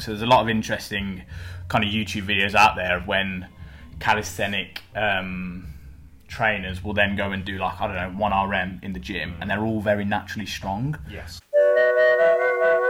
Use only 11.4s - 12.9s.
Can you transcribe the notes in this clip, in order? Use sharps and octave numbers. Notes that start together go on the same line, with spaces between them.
F#4 B4 D5
D#5
D#5
E5
F5
E5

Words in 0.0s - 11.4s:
So there's a lot of interesting kind of YouTube videos out there of when calisthenic um, trainers will then go and do like I don't know one RM in the gym, and they're all very naturally strong, Yes.